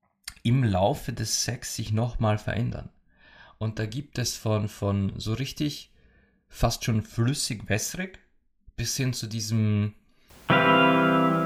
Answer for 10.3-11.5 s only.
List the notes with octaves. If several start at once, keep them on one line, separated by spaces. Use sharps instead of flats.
E3 G3 C4 B4 F5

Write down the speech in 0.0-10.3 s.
im Laufe des Sex sich nochmal verändern. Und da gibt es von, von so richtig fast schon flüssig wässrig bis hin zu diesem